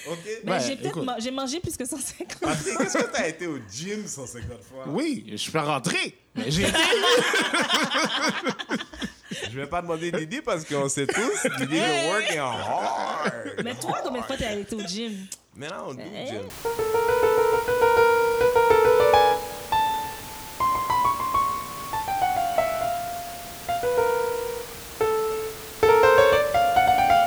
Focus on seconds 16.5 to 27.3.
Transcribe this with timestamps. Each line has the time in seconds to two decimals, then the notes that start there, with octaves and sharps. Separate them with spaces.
16.65 A#4
16.79 A4
16.94 A#4
17.08 B4
17.23 A4
17.38 A#4
17.53 A#4
17.68 B4
17.82 A#4
17.97 A#4
18.41 B4
18.55 A#4
18.70 A4
18.85 B4
19.00 D5
19.14 G#5
19.72 A5
20.60 C6
20.75 C6
20.90 B5
21.05 C#6
21.20 C6
21.34 C#6
21.93 A5
22.08 G5
22.22 F#5
22.36 F5
22.58 E5
22.81 F5
23.69 F5
23.83 B4
23.97 A#4
25.01 A4
25.83 A4
25.89 A#4
26.03 C5
26.18 C#5
26.32 D5
26.54 F5
26.76 F#5
26.87 F#5
26.98 G5
27.10 F5